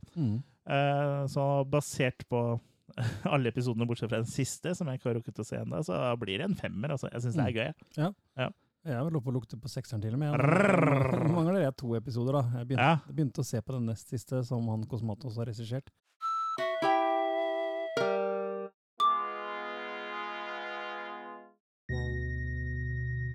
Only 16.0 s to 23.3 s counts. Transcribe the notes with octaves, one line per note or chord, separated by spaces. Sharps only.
E6
F#4 E5
E4 G4 G5
G3 A#4
G#3 B3 F4 D6
D2 B2 A#6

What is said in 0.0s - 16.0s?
Mm. Eh, så basert på alle episodene bortsett fra den siste, som jeg ikke har rukket å se ennå, så blir det en femmer. Altså. Jeg syns det er gøy. Jeg har vel på å lukte på sekseren til og med. Nå mangler jeg to episoder, da. Jeg begynte, Ja, begynte å se på den nest siste, som han Kosmatos har regissert.